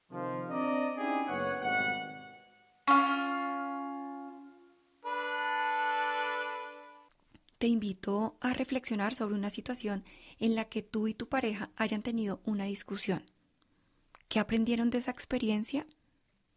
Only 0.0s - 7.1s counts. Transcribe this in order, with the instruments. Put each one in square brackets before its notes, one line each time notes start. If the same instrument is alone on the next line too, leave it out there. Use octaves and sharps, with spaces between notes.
[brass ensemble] C3 D#3 F3
C4 D4 D5 D#5 A#5
C#4 D#4 E4 G4 G#4
F#1 B3 C#5 F#5
G#1 B2 G3 F#5
[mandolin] C#4 F4
[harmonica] D4 A4 B4